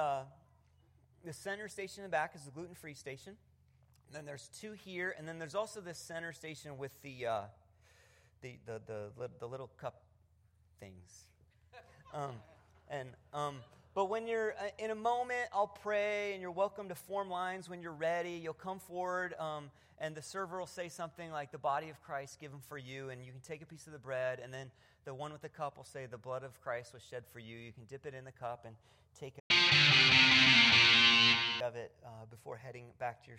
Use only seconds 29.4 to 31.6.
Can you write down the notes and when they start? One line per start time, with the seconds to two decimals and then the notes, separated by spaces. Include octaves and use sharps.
29.51 F3
29.72 D3
29.92 C3
30.12 C3
30.32 C3
30.47 C3
30.53 A#2
30.73 A#2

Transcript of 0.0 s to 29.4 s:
uh, the center station in the back is the gluten-free station and then there's two here, and then there's also this center station with the uh, the, the, the the little cup things. Um, and um, but when you're uh, in a moment, I'll pray, and you're welcome to form lines when you're ready. You'll come forward, um, and the server will say something like, "The body of Christ given for you," and you can take a piece of the bread, and then the one with the cup will say, "The blood of Christ was shed for you." You can dip it in the cup and take